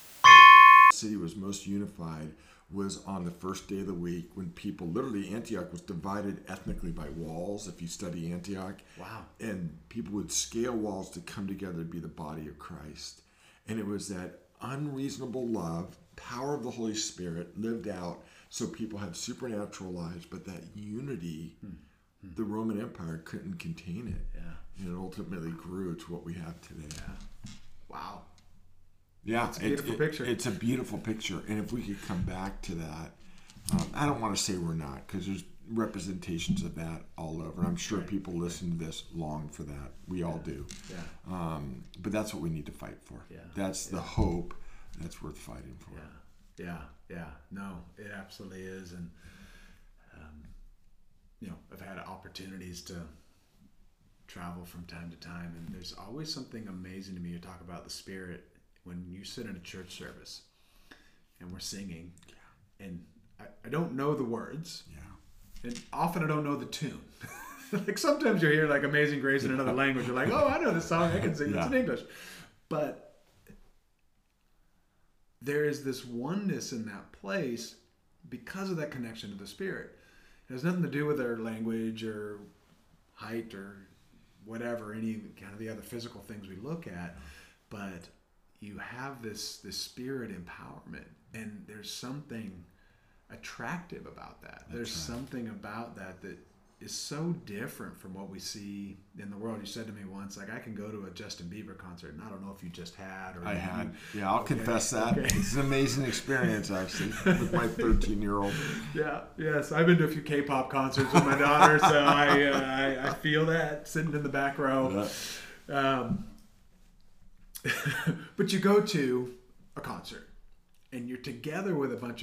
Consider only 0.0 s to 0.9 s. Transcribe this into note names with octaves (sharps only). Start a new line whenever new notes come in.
C6 C#6 A6 C7 C#7 D#7